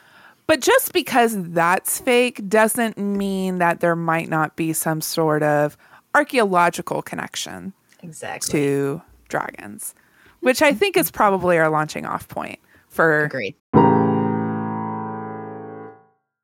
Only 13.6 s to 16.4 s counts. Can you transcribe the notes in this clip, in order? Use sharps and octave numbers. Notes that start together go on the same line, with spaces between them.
A2 C#3 E3 G4 A#5